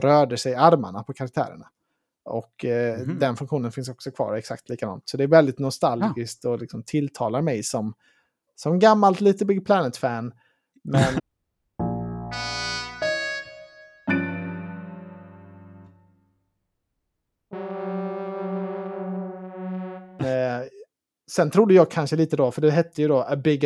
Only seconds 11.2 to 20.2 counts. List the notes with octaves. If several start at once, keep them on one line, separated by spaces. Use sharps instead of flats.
A#1
B3
C#5 D#5
G2 F3 C#4 F#6 A6 D7
F#3 G3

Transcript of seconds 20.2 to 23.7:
eh, sen trodde jag kanske lite då, för det hette ju då A Big